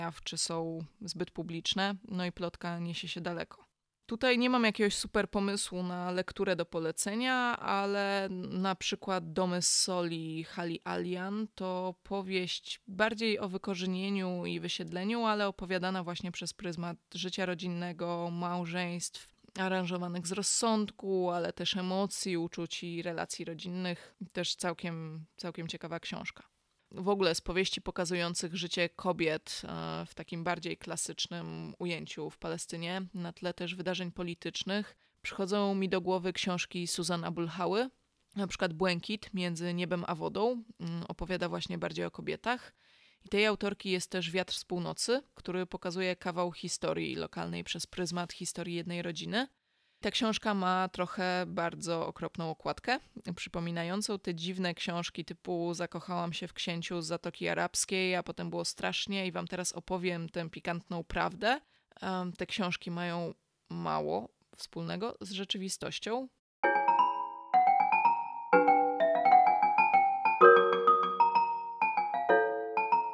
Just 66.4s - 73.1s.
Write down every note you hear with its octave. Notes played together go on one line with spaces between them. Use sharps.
E4 G#4 C#5 G#5
G#5
A#5
B5
F#5
G5
G#5
A5
A#5
D4 G4 B4 G#5
G5
E5
F5
G5
F#5
G#5
G#5
A5
G5
A5
F#4 A#4 C#5 D#6
D6
D6
D#6
D6
A#5
A#5
A5
G#5
F5
E4 A4 C#5 F5
A5
A#5